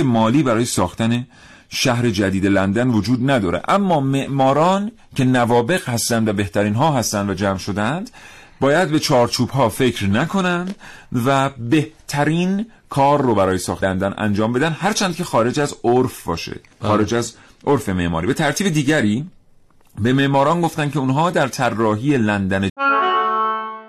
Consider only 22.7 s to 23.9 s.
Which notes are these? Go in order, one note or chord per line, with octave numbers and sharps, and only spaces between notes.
C#4
A3
F#4
A3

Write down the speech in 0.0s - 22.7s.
مالی برای ساختن شهر جدید لندن وجود نداره. اما معماران که نوابق هستند و بهترین ها هستند و جمع شدند باید به چارچوب ها فکر نکنن و بهترین کار رو برای ساختن انجام بدن هرچند که خارج از عرف باشه. خارج از عرف معماری. به ترتیب دیگری به معماران گفتن که اونها در طراحی لندن